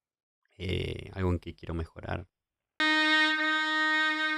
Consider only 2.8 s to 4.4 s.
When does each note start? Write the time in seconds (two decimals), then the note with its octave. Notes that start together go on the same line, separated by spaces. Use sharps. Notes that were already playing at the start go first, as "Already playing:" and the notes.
Already playing: D#4
3.37 D#4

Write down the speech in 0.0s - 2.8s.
eh, algo en que quiero mejorar.